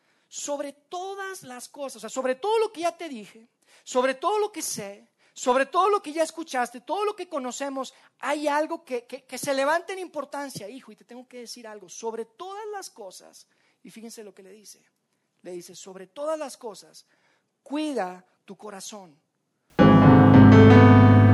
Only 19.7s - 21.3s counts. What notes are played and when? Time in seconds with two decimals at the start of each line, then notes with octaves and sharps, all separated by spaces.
19.79 G#1 G#2 E3 F3 G#3 C4
20.02 D3
20.07 C3
20.34 G#1 G#2 C3 F3 G#3 C4
20.52 A3
20.70 B3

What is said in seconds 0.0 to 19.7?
sobre todas las cosas, o sea, sobre todo lo que ya te dije, sobre todo lo que sé, sobre todo lo que ya escuchaste, todo lo que conocemos, hay algo que, que, se levanta en importancia, hijo, y te tengo que decir algo, sobre todas las cosas, y fíjense lo que le dice, le dice, sobre todas las cosas, cuida tu corazón,